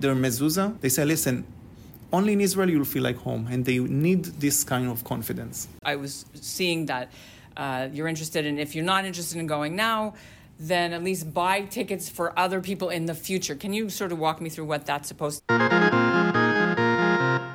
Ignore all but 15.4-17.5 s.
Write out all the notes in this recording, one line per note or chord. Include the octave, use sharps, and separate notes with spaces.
A#2 F4 A#4
G#4 C5
F3 G#3 F4 A#4
D#4 G#4
A#2 C4 F4
F3 G#3
A#2 D#4 G#4
F3 G#3
A#2 F4 A#4
F3 G#3
C3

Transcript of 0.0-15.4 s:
their mezuzah. They say, listen, only in Israel you'll feel like home, and they need this kind of confidence. I was seeing that uh, you're interested in, if you're not interested in going now, then at least buy tickets for other people in the future. Can you sort of walk me through what that's supposed